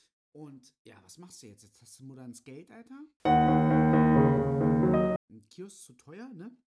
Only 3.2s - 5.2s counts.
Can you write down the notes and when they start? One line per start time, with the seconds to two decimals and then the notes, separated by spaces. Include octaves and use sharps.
3.25 D#2 F#5
3.48 D#2
3.70 D#2
3.93 D#2
4.16 C#3
4.37 C#3
4.61 D#2
4.83 F#3
4.94 D#5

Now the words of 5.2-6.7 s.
Ein Kiosk zu teuer, ne?